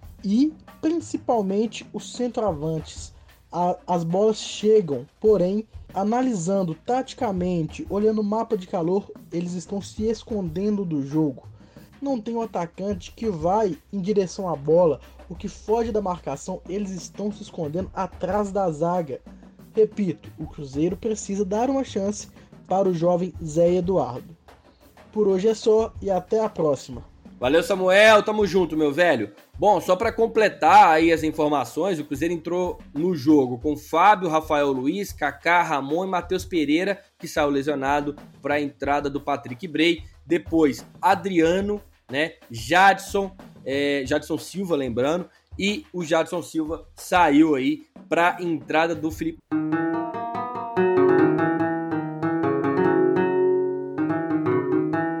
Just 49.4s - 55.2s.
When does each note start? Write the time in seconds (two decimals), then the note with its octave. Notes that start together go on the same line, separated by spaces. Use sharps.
49.51 D#3
49.72 E3
49.94 A#3
50.14 A#3
50.35 B3
50.55 A#3
50.77 F#3
50.97 C#3
51.09 E3
51.18 D#3
51.38 E3
51.60 E3
51.91 D#3
52.23 E3
52.43 C#3
52.64 C#3
52.77 F#3
52.84 E3
53.16 F#3
53.98 D#3
54.09 E3
54.30 D#3
54.46 B2
54.51 C#3
54.72 D#3
54.93 E3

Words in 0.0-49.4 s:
e principalmente os centroavantes. A, as bolas chegam, porém Analisando taticamente, olhando o mapa de calor, eles estão se escondendo do jogo. Não tem um atacante que vai em direção à bola, o que foge da marcação, eles estão se escondendo atrás da zaga. Repito, o Cruzeiro precisa dar uma chance para o jovem Zé Eduardo. Por hoje é só e até a próxima. Valeu, Samuel. Tamo junto, meu velho. Bom, só para completar aí as informações, o Cruzeiro entrou no jogo com Fábio, Rafael Luiz, Kaká, Ramon e Matheus Pereira, que saiu lesionado para a entrada do Patrick Bray. Depois, Adriano, né? Jadson, é, Jadson Silva, lembrando, e o Jadson Silva saiu aí para a entrada do Felipe